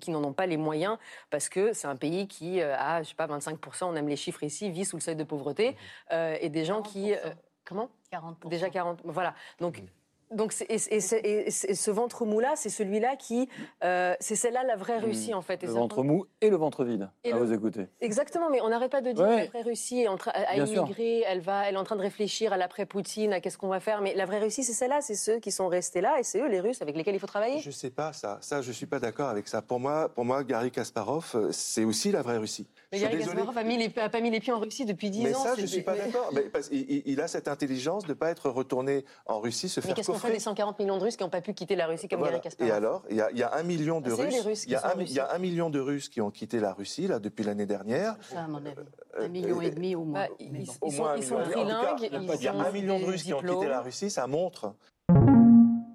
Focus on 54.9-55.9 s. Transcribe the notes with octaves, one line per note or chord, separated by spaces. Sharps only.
F3
C#3
A#2
C#4
A#3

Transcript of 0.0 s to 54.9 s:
qui n'en ont pas les moyens, parce que c'est un pays qui euh, a, je sais pas, 25%, on aime les chiffres ici, vit sous le seuil de pauvreté, euh, et des gens qui... euh, 40%. comment? 40%. Déjà 40. Voilà. Donc. Donc, et, et ce ventre mou-là, c'est celui-là qui. euh, c'est celle-là la vraie Russie, en fait. Et Le ça- ventre mou et le ventre vide, Et à le- vous écouter. Exactement, mais on n'arrête pas de dire Ouais. que la vraie Russie est en train à immigrer, elle va, elle est en train de réfléchir à l'après-Poutine, à qu'est-ce qu'on va faire. Mais la vraie Russie, c'est celle-là, c'est ceux qui sont restés là, et c'est eux, les Russes, avec lesquels il faut travailler. Je sais pas ça. Ça, je suis pas d'accord avec ça. Pour moi, pour moi, Gary Kasparov, euh, c'est aussi la vraie Russie. Mais Gary. Kasparov a, mis les- a pas mis les pieds en Russie depuis 10 Mais ans. ça, c'est- je suis pas mais- d'accord. Mais il, il a cette intelligence de ne pas être retourné en Russie, se Mais faire coffrer. des 140 millions de Russes qui n'ont pas pu quitter la Russie comme Voilà. Gary Kasparov Et alors, il y, y a un million de Ah, Russes. les il, y y a un million de Russes qui ont quitté la Russie là depuis l'année dernière. Ça, à mon avis. Euh, Un million euh, et demi au moins. Bah, ils, Mais ils. Au sont, ils sont trilingues, il y a un million de Russes qui ont quitté la Russie, ça montre